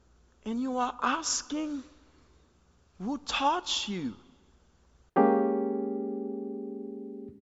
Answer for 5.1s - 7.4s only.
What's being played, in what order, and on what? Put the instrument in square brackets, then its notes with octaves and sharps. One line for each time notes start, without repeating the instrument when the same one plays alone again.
[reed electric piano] G#3 A#3 C#4 G4 G#4